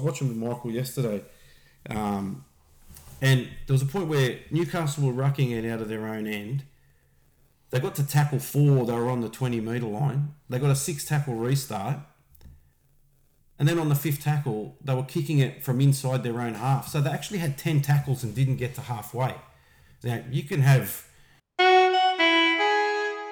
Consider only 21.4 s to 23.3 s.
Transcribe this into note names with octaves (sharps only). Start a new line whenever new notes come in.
F#4
F#5
E4
G#4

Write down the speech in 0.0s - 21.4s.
watching with Michael yesterday, um, and there was a point where Newcastle were rucking it out of their own end. They got to tackle four, they were on the 20 metre line. They got a six tackle restart. And then on the fifth tackle, they were kicking it from inside their own half. So they actually had 10 tackles and didn't get to halfway. Now, you can have